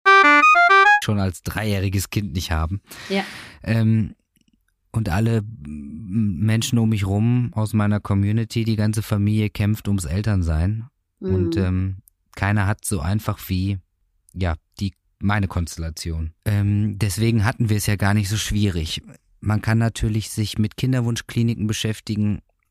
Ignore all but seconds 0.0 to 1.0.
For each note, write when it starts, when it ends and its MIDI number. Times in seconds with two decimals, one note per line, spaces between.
0.06 0.24 67
0.24 0.41 62
0.42 0.55 87
0.55 0.69 77
0.70 0.82 67
0.85 0.95 80